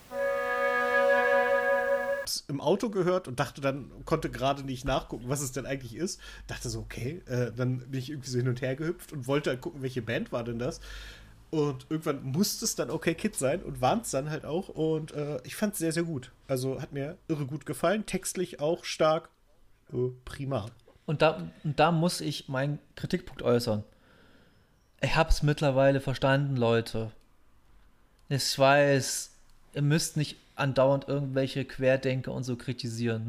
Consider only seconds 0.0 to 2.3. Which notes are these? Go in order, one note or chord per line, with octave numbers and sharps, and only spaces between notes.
B3 C#5